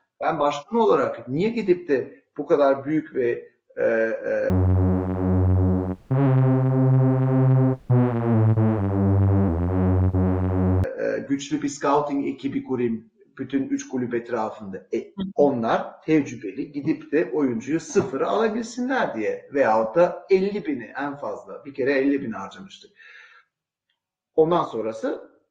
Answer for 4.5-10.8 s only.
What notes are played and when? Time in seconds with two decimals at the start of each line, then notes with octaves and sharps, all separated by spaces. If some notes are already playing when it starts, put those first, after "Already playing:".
Already playing: F#2
6.10 C3
6.18 C#3
6.26 C3
7.90 B2
8.12 A#2
8.34 A2
8.56 A2
8.78 G2
9.48 E2
9.58 F2
9.68 F#2
10.13 F#2